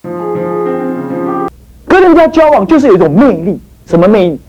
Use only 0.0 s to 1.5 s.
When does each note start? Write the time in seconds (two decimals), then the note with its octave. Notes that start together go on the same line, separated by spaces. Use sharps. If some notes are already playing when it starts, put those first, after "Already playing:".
0.04 F3
0.19 G#4
0.35 F3
0.50 G#4
0.66 C4
0.80 C4
0.95 C#3
1.10 F3
1.26 G4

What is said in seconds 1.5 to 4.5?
跟人家交往就是有一种魅力，什么魅力？